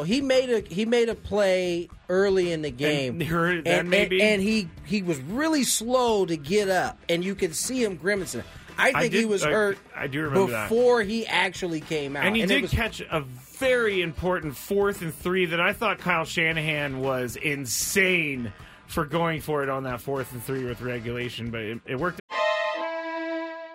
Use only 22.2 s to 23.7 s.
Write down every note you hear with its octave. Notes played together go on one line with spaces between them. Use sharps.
D#5 E5 A5 C6
E4